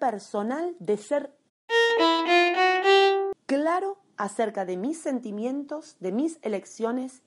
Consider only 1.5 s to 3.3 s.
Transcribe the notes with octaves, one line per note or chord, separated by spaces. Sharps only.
A#4
E4
F4
F#4
G4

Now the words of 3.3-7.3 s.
claro acerca de mis sentimientos, de mis elecciones